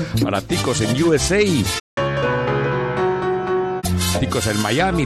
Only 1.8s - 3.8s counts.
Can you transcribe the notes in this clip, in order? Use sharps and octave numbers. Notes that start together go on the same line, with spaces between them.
C#2 C#5
C#5
B2 B4
C#2 G#4
B4
F#3
F#3 F#4
F#3 F#4
F#3 F#4